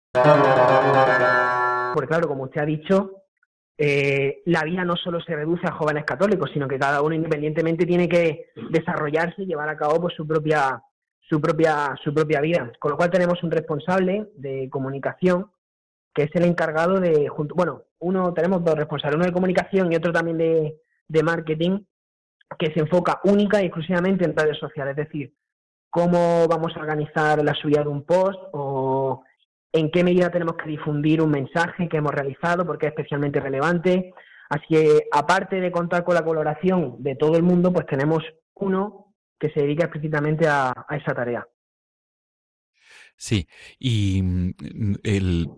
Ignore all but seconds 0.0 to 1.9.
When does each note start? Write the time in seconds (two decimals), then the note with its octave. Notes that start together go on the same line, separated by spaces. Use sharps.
0.15 B2
0.24 D3
0.34 C#3
0.44 C3
0.56 B2
0.68 C3
0.81 C#3
0.94 C3
1.06 B2
1.20 B2